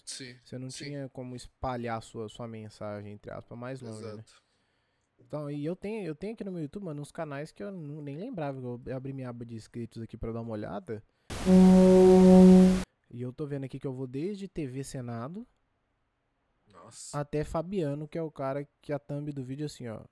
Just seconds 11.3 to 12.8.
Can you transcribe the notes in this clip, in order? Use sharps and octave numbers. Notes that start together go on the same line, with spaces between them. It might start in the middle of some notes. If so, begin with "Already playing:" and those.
F#3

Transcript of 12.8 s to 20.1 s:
E eu tô vendo aqui que eu vou desde TV Senado Nossa. até Fabiano, que é o cara que a thumb do vídeo é assim, ó.